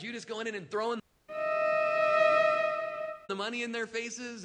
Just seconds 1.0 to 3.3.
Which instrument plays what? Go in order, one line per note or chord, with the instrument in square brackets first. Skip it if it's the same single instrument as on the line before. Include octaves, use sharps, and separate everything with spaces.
[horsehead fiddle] D#5 E5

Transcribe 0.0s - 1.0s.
Judas going in and throwing